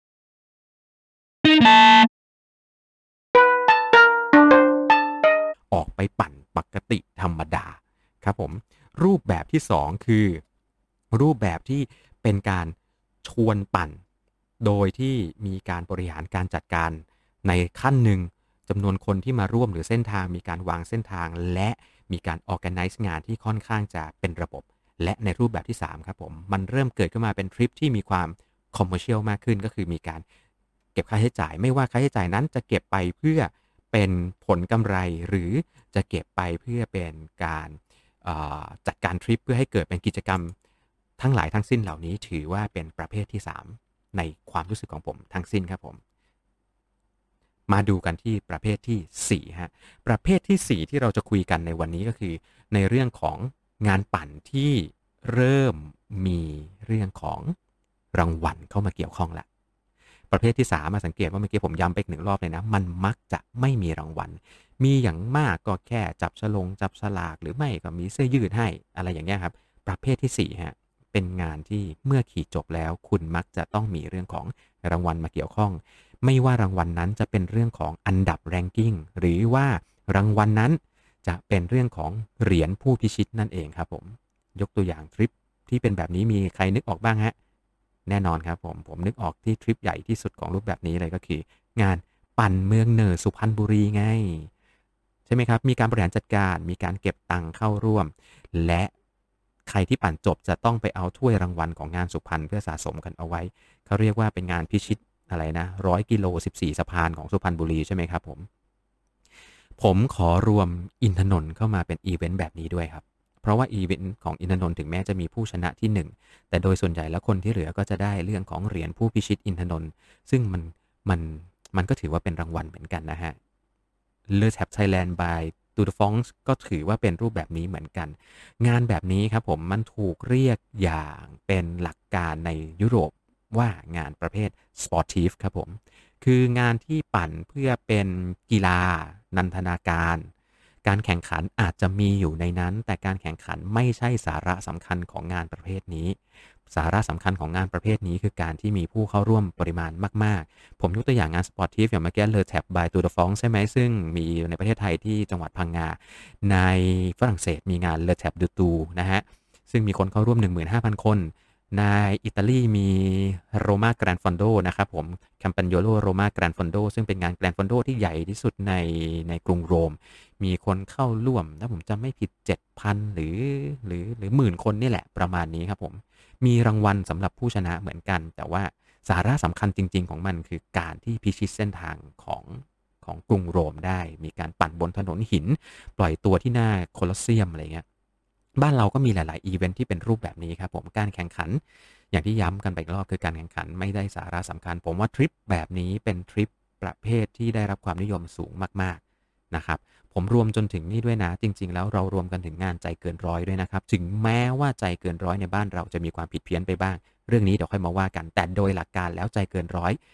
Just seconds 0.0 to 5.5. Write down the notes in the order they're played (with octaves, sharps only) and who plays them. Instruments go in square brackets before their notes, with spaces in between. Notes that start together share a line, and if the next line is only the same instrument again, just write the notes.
[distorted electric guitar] D#4
A#3 A5
[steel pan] B4
A5
A#4
D4
C5
A5
D#5